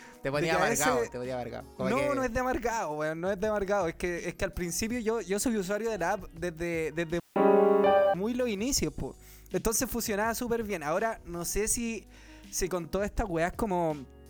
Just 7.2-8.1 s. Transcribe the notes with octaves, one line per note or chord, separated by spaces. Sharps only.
G3 G#3 C#4
D5 G5